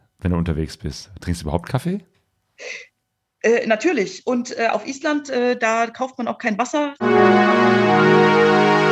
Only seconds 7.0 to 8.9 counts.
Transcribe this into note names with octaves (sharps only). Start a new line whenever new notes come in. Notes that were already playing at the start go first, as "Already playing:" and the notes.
Already playing: A#2 G#3 F#4
D#3 G#3 F#4 A#4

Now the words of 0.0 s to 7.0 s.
wenn du unterwegs bist? Trinkst du überhaupt Kaffee? Äh, natürlich. Und äh, auf Island, äh, da kauft man auch kein Wasser.